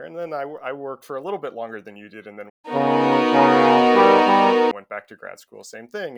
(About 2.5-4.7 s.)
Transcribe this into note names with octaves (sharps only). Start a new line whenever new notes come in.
C#3 B3 D#4 F#4 A#4
C#3
G3
G3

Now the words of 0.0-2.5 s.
And then I, I worked for a little bit longer than you did and then